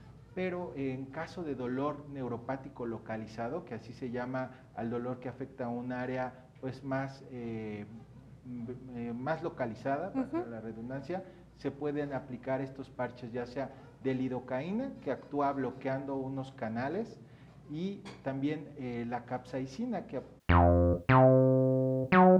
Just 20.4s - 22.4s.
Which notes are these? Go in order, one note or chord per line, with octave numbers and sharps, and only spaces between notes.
F2
C3
F#3